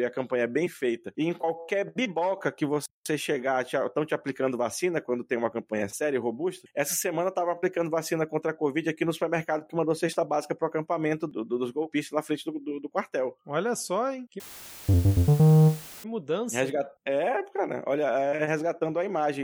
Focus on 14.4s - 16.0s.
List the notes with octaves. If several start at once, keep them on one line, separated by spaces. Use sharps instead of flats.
G2
F2
G2
F2
D3
D#3